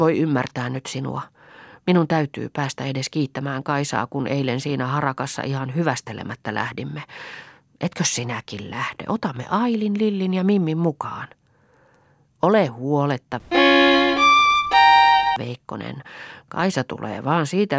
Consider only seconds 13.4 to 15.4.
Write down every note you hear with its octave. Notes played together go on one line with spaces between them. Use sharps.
C#4 F4
D6
G5 A#5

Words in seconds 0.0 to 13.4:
voi ymmärtää nyt sinua. Minun täytyy päästä edes kiittämään Kaisaa, kun eilen siinä harakassa ihan hyvästelemättä lähdimme. Etkö sinäkin lähde? Otamme Ailin, Lillin ja Mimmin mukaan. Ole huoletta,